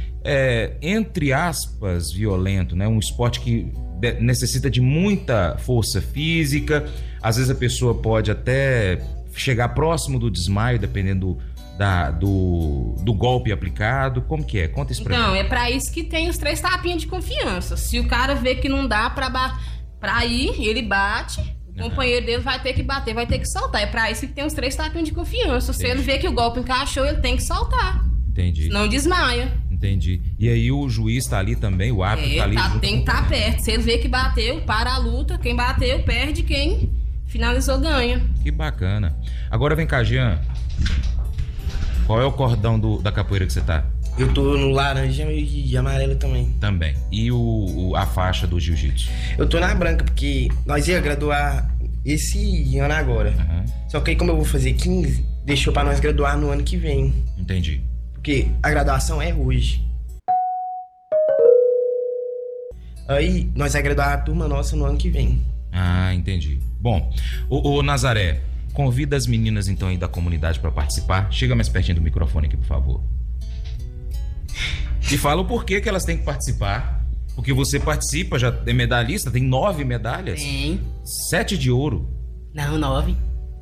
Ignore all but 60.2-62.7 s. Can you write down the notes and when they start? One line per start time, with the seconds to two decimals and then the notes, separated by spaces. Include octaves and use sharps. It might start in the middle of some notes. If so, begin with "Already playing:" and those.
60.28 F#5
61.12 D#5
61.29 C#5
61.39 A#4
61.45 B4